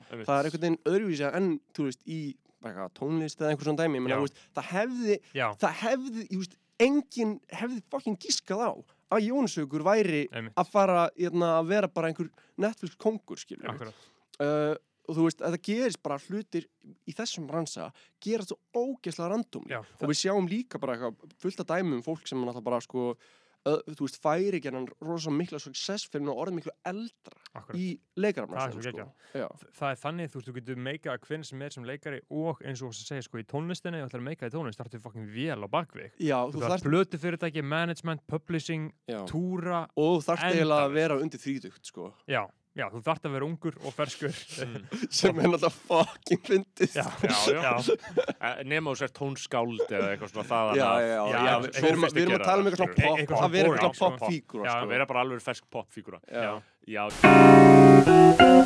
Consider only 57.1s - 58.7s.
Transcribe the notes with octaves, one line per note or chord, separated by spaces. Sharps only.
C#3 G3 D#4 F4 F#4
E3 F#4
F#3 C4 F#4 F5